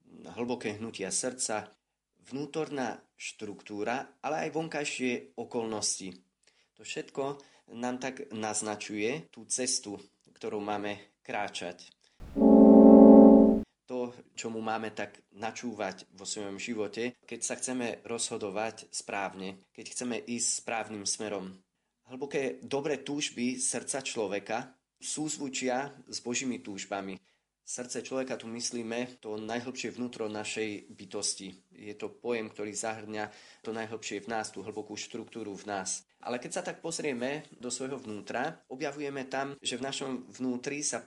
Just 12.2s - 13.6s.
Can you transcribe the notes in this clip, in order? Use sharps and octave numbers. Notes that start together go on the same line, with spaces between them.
G3 A3 C4 C#4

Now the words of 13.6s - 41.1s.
to, čo mu máme tak načúvať vo svojom živote, keď sa chceme rozhodovať správne, keď chceme ísť správnym smerom. Hlboké dobré túžby srdca človeka súzvučia s Božími túžbami. Srdce človeka tu myslíme to najhlbšie vnútro našej bytosti. Je to pojem, ktorý zahrňa to najhlbšie v nás, tú hlbokú štruktúru v nás. Ale keď sa tak pozrieme do svojho vnútra, objavujeme tam, že v našom vnútri sa